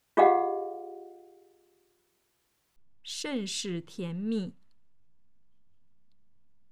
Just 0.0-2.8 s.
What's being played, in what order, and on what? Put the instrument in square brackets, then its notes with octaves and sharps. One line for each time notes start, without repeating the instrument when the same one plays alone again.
[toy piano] F4 G4 G#4 D#5 F5 F#5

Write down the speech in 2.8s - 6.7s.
甚是甜蜜。